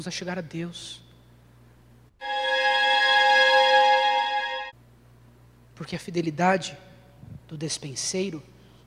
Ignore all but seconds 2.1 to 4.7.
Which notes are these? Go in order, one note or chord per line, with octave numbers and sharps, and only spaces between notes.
C5 G#5 A#5 G#6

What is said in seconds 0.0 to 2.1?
nos achegar a Deus.